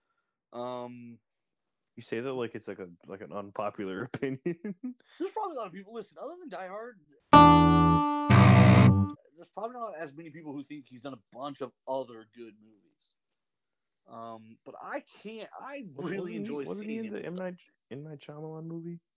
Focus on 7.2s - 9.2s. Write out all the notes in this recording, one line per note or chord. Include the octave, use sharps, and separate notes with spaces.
E2 D4
B1 G2